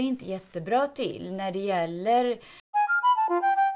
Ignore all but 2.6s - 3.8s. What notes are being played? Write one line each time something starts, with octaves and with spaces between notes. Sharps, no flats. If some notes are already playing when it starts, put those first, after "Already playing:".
G#5
F6
B5
A5
F4
G5
G5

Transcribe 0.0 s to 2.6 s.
inte jättebra till när det gäller